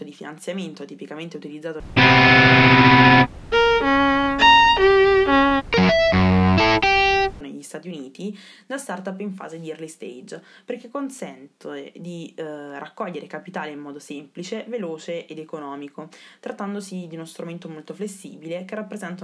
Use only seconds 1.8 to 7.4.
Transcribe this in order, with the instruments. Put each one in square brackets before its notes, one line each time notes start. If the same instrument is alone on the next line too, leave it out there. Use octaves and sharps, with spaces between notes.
[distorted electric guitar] C3 B3
[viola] A#4
C#4
A#5
G4
C#4
[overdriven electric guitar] F#3 A#4
E5
F#2
E4 A4
G4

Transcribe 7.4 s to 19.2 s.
negli Stati Uniti da startup in fase di early stage, perché consente di eh, raccogliere capitale in modo semplice, veloce ed economico, trattandosi di uno strumento molto flessibile che rappresenta